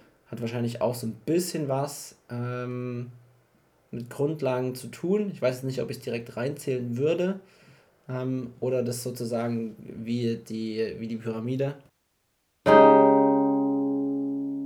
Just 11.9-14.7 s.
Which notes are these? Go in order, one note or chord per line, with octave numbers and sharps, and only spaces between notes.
C#3 G#3 D#4 G4